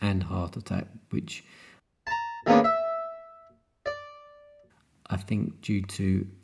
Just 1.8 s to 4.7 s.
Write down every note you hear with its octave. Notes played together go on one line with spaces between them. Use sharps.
A5 A#5
D#3 G#3 A#3 B3 C#4 D4
E5
D5